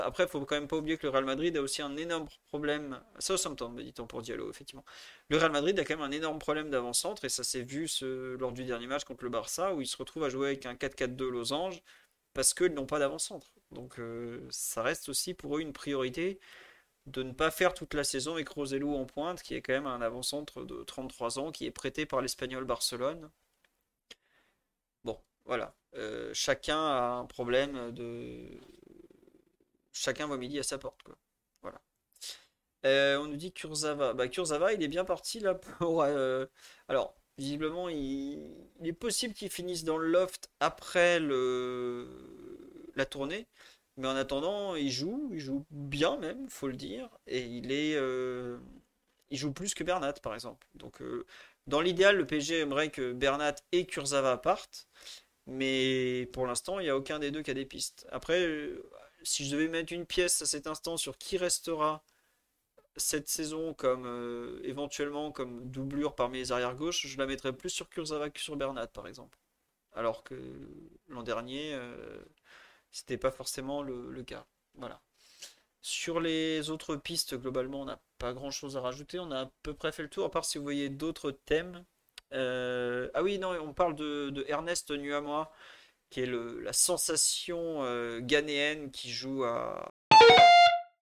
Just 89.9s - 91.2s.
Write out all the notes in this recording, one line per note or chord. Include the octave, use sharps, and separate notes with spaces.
A5
A#4
F#5
F5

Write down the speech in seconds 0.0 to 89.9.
Après, il faut quand même pas oublier que le Real Madrid a aussi un énorme problème. Ça, ça me dit-on pour Diallo, effectivement. Le Real Madrid a quand même un énorme problème d'avant-centre. Et ça s'est vu ce... lors du dernier match contre le Barça, où il se retrouve à jouer avec un 4-4-2 losange parce qu'ils n'ont pas d'avant-centre. Donc, euh, ça reste aussi pour eux une priorité de ne pas faire toute la saison avec Roselu en pointe, qui est quand même un avant-centre de 33 ans, qui est prêté par l'Espagnol Barcelone. Voilà. Euh, chacun a un problème de. Chacun voit midi à sa porte. Voilà. Euh, on nous dit Kurzawa. Bah, Kurzawa, il est bien parti là pour. Euh, alors, visiblement, il, est possible qu'il finisse dans le loft après la tournée. Mais en attendant, il joue, il joue bien même, faut le dire, et il est, il joue plus que Bernat par exemple. Donc dans l'idéal, le PSG aimerait que Bernat et Kurzawa partent, mais pour l'instant, il n'y a aucun des deux qui a des pistes. Après, euh, si je devais mettre une pièce à cet instant sur qui restera cette saison comme éventuellement comme doublure parmi les arrières gauche, je la mettrais plus sur Kurzawa que sur Bernat par exemple. Alors que l'an dernier, c'était pas forcément le, cas. Voilà. Sur les autres pistes, globalement, on n'a pas grand chose à rajouter. On a à peu près fait le tour, à part si vous voyez d'autres thèmes. Euh, ah oui, non, on parle de, Ernest Nuamois, qui est la sensation euh, ghanéenne qui joue